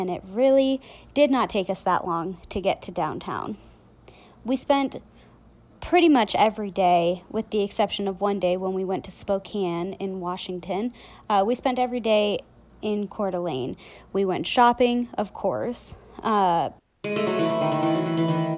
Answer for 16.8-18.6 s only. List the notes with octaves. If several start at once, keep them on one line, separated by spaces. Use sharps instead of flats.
G#3
A3
F#3
E3
E3
D#3
D#3
E3
F#3
E3
E3
D#3